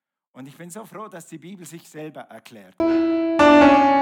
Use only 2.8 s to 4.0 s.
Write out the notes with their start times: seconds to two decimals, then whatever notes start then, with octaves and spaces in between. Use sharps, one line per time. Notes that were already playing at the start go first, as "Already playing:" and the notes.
Already playing: E4
3.39 D4
3.61 C#4